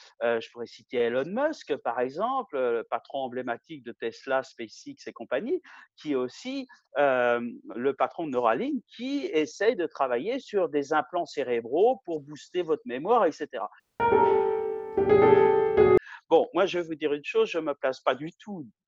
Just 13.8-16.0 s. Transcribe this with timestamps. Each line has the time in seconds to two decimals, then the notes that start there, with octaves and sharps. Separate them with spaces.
14.00 A#4
14.12 G4 A4
14.97 G4
15.09 G#4
15.22 G4 A4
15.77 F#4 G#4